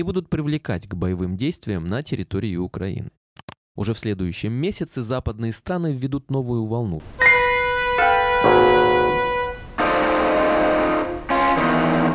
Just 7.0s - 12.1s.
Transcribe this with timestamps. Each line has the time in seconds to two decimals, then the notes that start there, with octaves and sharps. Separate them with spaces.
7.22 B4 A#6 C7
7.98 A4 F5 G5
8.44 G#1 A#2 C#5 F#5
9.80 D#4 F4 A4 C5 D5 D#5
11.30 C#4 F4
11.56 E2 D#3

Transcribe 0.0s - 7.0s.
будут привлекать к боевым действиям на территории Украины. Уже в следующем месяце западные страны введут новую волну